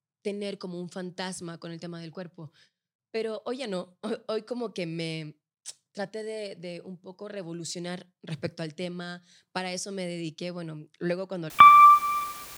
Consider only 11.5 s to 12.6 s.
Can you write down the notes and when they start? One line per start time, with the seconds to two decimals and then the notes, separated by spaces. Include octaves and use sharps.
11.60 D6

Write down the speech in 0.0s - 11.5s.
tener como un fantasma con el tema del cuerpo. Pero hoy ya no, hoy como que me traté de, un poco revolucionar respecto al tema, para eso me dediqué, bueno, luego cuando